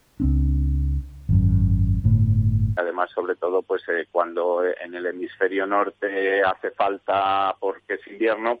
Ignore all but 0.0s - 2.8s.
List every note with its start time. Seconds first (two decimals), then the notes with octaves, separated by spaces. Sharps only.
0.20 C#2 C4 D4
1.29 G#1 F#2
2.04 G1 A2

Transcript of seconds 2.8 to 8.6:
además, sobre todo, pues eh, cuando en el hemisferio norte hace falta porque es invierno,